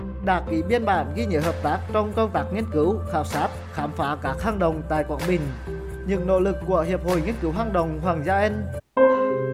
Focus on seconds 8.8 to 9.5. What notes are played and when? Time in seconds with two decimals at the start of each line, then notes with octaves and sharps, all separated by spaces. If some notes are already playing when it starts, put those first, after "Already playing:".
8.97 C4 C5
9.14 G#3
9.30 C3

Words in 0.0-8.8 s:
đã ký biên bản ghi nhớ hợp tác trong công tác nghiên cứu, khảo sát, khám phá các hang động tại Quảng Bình. Những nỗ lực của Hiệp hội Nghiên cứu hang động Hoàng gia Anh